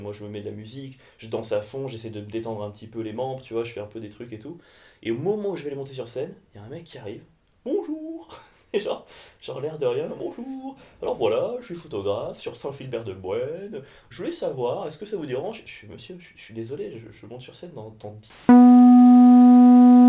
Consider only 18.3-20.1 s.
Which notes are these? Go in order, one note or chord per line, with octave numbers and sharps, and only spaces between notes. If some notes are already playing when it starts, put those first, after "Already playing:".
B3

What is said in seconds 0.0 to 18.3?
Moi, je me mets de la musique, je danse à fond, j'essaie de me détendre un petit peu les membres, tu vois, je fais un peu des trucs et tout. Et au moment où je vais les monter sur scène, il y a un mec qui arrive. Bonjour Et genre, genre l'air de rien, bonjour Alors voilà, je suis photographe sur Saint-Philbert de Boine. Je voulais savoir, est-ce que ça vous dérange? Je suis monsieur, je, je suis désolé, je, je monte sur scène dans, dans 10